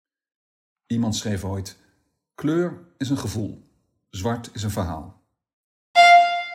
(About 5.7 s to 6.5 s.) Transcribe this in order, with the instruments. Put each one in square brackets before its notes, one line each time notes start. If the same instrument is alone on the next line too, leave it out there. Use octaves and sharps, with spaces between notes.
[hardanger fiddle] F5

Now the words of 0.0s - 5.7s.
Iemand schreef ooit: Kleur is een gevoel, zwart is een verhaal.